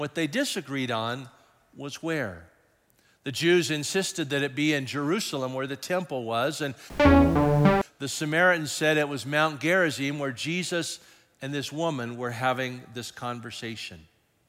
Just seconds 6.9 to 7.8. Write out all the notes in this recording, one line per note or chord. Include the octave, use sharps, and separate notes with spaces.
D4
E2 C#4
D3
G3